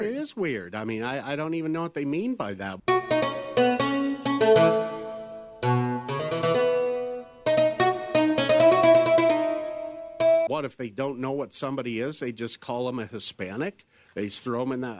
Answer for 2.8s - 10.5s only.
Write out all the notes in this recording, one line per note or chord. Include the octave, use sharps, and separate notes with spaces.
F#4
D#4
C#4
B3
C#4
C#4
A3
E3
B2
C#3
D#3
E3
E3
B3
D#4
D#4
F#4
D#4
C#4
D#4
E4
F#4
E4
E4
E4
E4
D#4
E4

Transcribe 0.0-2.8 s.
It is weird. I mean, I, I don't even know what they mean by that.